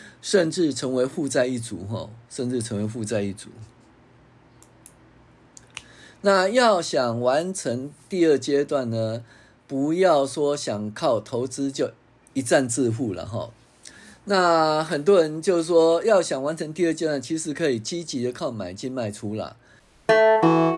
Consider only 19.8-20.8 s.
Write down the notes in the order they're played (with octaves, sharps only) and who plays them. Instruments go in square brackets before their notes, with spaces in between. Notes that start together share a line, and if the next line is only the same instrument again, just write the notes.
[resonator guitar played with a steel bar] A3
[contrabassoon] E3 [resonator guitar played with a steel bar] F#4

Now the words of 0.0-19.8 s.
甚至成为负债一族哈，甚至成为负债一族。那要想完成第二阶段呢，不要说想靠投资就一战致富了哈。那很多人就是说，要想完成第二阶段，其实可以积极的靠买进卖出啦。